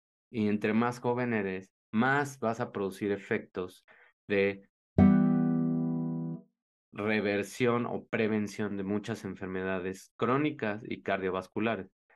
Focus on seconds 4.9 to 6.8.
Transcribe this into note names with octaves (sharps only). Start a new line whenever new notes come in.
E3 G3 B3 G4 E5 F#5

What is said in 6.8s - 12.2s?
reversión o prevención de muchas enfermedades crónicas y cardiovasculares.